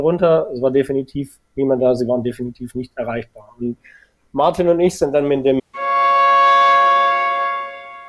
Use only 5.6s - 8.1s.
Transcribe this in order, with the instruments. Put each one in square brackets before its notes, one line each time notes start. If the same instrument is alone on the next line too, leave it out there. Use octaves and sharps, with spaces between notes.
[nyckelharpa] C#5 F5